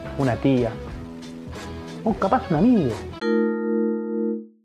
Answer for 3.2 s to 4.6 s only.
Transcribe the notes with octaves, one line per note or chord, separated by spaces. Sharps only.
A3 D#4 F4 A#4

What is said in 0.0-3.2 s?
una tía, o capaz un amigo